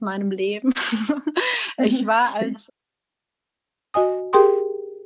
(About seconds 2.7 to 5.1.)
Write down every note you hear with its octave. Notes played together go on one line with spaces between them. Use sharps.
F#4 D#5 G#5 D#6
G4 G#4 A#4 G5 C6 D#6